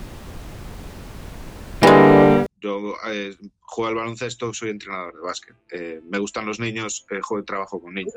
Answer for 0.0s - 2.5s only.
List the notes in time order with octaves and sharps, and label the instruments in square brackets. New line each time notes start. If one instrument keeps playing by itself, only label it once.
[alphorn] D3 [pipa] E3 G#3 [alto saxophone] G3 [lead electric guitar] A#3